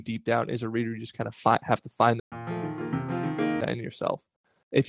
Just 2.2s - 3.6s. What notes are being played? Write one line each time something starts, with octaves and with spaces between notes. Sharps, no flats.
A#2
F3 A3
D#3
A#3 F4
C3
F3 C4 F4
D#3
A#3 D#4